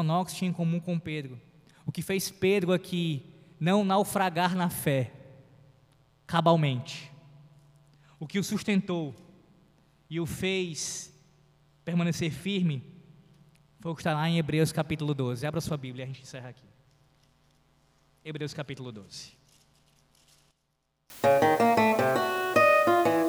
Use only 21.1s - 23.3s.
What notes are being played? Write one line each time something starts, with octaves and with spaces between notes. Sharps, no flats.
C#3
D#3
A#3
A3
C3
F#4
D#5
F4
E3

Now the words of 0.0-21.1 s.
Knox tinha em comum com Pedro, o que fez Pedro aqui não naufragar na fé, cabalmente, o que o sustentou e o fez permanecer firme, foi o que está lá em Hebreus capítulo 12. Abra sua Bíblia, a gente encerra aqui. Hebreus capítulo 12.